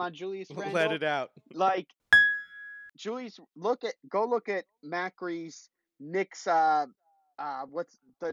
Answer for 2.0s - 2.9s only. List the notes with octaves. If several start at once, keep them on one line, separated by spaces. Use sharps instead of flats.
G#6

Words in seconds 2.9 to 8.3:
Julius, look at go look at Macri's Knicks uh uh what's the